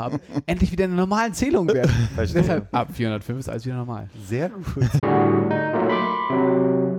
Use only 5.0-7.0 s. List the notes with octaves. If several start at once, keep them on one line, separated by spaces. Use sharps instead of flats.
A2 D3 G3 F#4 G#4
D#4
F#3 A3 A#3 F4
B5 C6 D6
C3 F#3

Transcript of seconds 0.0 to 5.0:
haben, endlich wieder in einer normalen Zählung werden. Verstehe. Deshalb ab 405 ist alles wieder normal. Sehr gut.